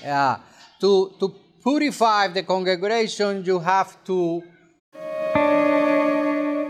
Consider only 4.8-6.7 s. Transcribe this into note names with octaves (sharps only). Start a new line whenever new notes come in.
C#5 D#5
D4